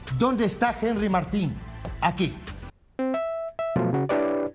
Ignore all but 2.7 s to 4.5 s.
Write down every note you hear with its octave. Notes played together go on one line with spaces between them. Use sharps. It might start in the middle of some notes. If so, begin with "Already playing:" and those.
C4
E5
E5
B2 F3 F#3 A3 F4
C#3 F#4
D4 E4 G4 B4 C#5 D5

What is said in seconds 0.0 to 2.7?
dónde está Henry Martín. Aquí.